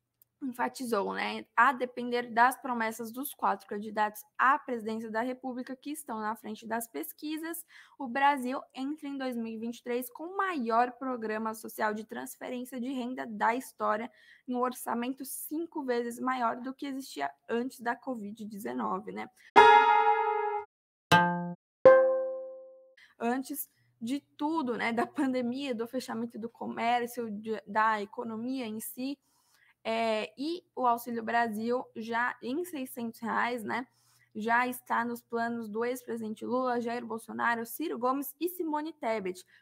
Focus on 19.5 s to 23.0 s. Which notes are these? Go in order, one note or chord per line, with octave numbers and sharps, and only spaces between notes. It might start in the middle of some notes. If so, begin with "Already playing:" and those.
G#4 A4 G#5 A#5 F6 G#6
F3
C5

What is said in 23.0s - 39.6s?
Antes de tudo, né, da pandemia, do fechamento do comércio, de, da economia em si, é, e o Auxílio Brasil já em 600 reais, né? Já está nos planos do ex-presidente Lula, Jair Bolsonaro, Ciro Gomes e Simone Tebet.